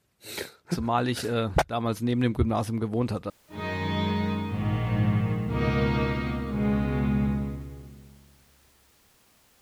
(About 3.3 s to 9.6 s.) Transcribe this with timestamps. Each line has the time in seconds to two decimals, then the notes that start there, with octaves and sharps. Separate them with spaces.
3.53 F#2 D#3 G#3 D#4
4.51 A#1 G#2 D#3
5.48 C#2 B2 A#3 D#4
6.45 C#2 B2 G#3